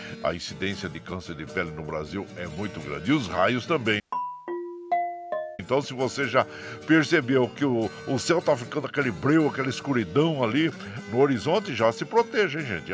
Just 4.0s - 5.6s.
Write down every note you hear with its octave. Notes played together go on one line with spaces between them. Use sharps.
B5
F4
F5
D#5